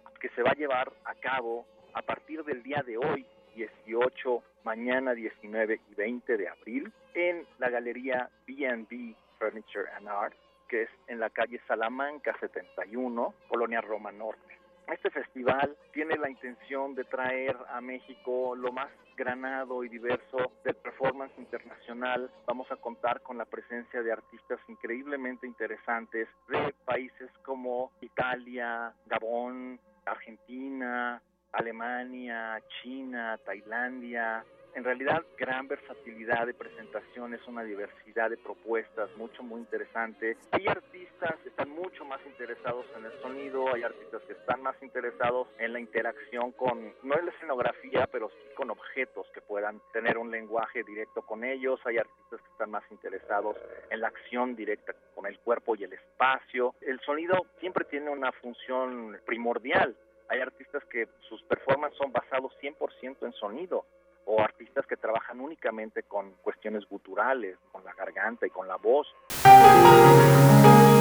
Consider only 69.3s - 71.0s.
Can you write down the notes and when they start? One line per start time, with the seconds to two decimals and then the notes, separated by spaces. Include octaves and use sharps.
69.45 C3 G4 G5
69.60 A#3 G#4 G#5
69.74 F3
69.85 C3 A#4 A#5
70.04 C#3
70.19 C#3
70.35 C#3
70.49 G#3
70.64 A#3 G#4 G#5
70.79 A#3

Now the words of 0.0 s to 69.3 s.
que se va a llevar a cabo a partir del día de hoy, 18, mañana 19 y 20 de abril, en la galería B&B Furniture and Art, que es en la calle Salamanca 71, Colonia Roma Norte. Este festival tiene la intención de traer a México lo más granado y diverso del performance internacional. Vamos a contar con la presencia de artistas increíblemente interesantes de países como Italia, Gabón, Argentina, Alemania, China, Tailandia, en realidad gran versatilidad de presentaciones, una diversidad de propuestas mucho, muy interesante. Hay artistas que están mucho más interesados en el sonido, hay artistas que están más interesados en la interacción con, no en la escenografía, pero sí con objetos que puedan tener un lenguaje directo con ellos, hay artistas que están más interesados en la acción directa con el cuerpo y el espacio. El sonido siempre tiene una función primordial. Hay artistas que sus performances son basados 100% en sonido o artistas que trabajan únicamente con cuestiones guturales, con la garganta y con la voz,